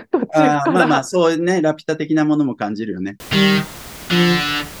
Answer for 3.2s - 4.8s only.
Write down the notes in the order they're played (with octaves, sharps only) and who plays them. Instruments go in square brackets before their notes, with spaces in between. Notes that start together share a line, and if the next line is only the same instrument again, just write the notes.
[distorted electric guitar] D#3 [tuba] G3
[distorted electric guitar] D3 [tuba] F3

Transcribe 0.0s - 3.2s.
途中ああ、から。まあまあ、そうね、ラピュタ的なものも感じるよね。